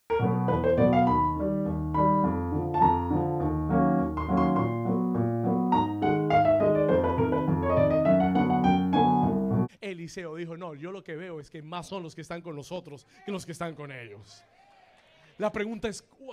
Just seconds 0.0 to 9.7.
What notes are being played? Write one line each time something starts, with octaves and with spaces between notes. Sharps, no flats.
A#4
B2 F#3 B3
E2 B4
C5
B2 F#3 B3 D5
F5
D#2 B5
D#3 G3
D#2
D#3 G3 B5
F2
D3 F3
A5
F2 A#5
D3 F3
D#2
D#3 F#3 A#3 C#4
D#2
C6
D#3 F#3 A#3 C#4
C6
A#2 C6
F#3 B3
A#2
F#3 B3
G#2 A#5
D#3 G#3 F#5
G#2 F5
E5
D#3 G#3 D#5
D5
F2 C5
B4
C3 D#3 A#4
B4
F2
C#5
D#5
C3 D#3 D5
D#5
F#2 E5
F#5
D3 F#3 B3 F#5
F#5
F#2 G5
D3 F#3 B3 G#5
C2
B2 F#3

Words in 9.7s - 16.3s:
Eliseo dijo, no, yo lo que veo es que más son los que están con nosotros que los que están con ellos. La pregunta es,